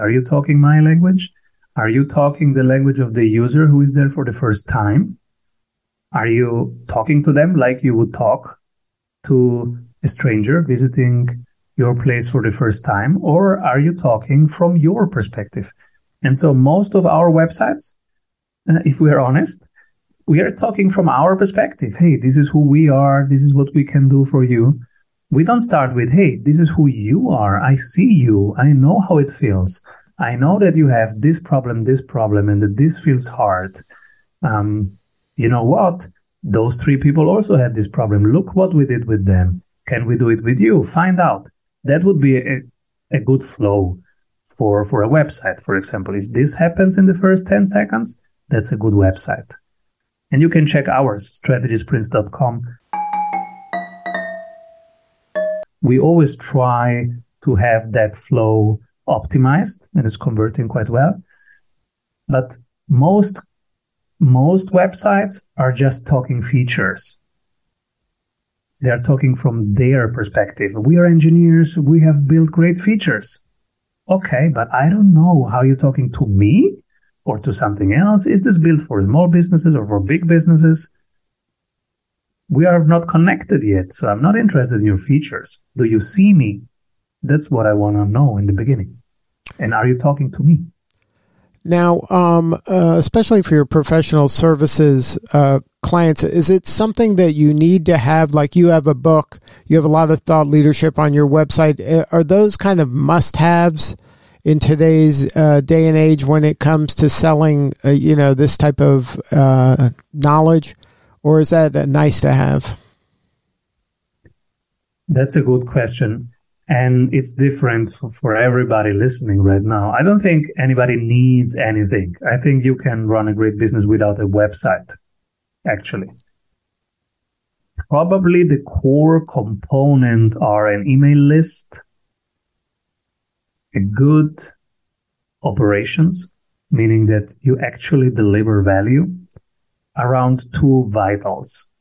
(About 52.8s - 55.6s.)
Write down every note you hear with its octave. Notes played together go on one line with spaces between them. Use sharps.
G#5
G#5
G5
F5
F5
E5
D#5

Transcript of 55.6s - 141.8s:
We always try to have that flow optimized and it's converting quite well. But most, most websites are just talking features. They are talking from their perspective. We are engineers. We have built great features. Okay, but I don't know how you're talking to me or to something else. Is this built for small businesses or for big businesses? We are not connected yet. So I'm not interested in your features. Do you see me? That's what I want to know in the beginning. And are you talking to me? Now, um, uh, especially for your professional services uh, clients, is it something that you need to have? Like you have a book, you have a lot of thought leadership on your website. Uh, are those kind of must haves in today's uh, day and age when it comes to selling, uh, you know, this type of uh, knowledge? Or is that nice to have? That's a good question. And it's different for, everybody listening right now. I don't think anybody needs anything. I think you can run a great business without a website, actually. Probably the core component are an email list, a good operations, meaning that you actually deliver value around two vitals.